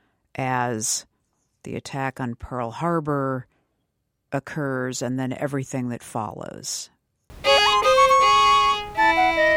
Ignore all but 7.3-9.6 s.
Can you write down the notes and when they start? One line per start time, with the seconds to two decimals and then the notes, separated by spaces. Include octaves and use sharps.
7.46 G#4 C#5
7.58 G#5
7.67 C#6
7.72 C6
7.84 C5 D#6
7.96 C#6
8.09 C#6
8.22 G#4
8.97 E4 A5
9.17 F#5
9.36 D#5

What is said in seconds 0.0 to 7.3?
as the attack on Pearl Harbor occurs and then everything that follows.